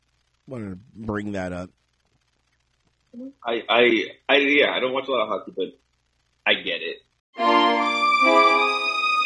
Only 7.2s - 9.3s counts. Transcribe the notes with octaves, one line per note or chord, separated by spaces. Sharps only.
A#3 D4 F4 C6
D6
C4 E4 G#4
D#6